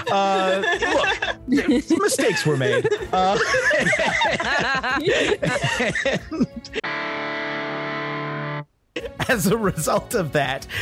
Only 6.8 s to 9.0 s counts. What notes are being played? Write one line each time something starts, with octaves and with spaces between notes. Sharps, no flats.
D3 E4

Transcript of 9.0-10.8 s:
as a result of that,